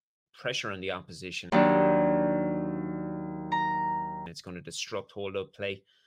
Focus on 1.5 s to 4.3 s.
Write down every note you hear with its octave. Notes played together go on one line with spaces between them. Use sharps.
D#2 F#3 D4
A#5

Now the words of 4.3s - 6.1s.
It's going to disrupt hold up play.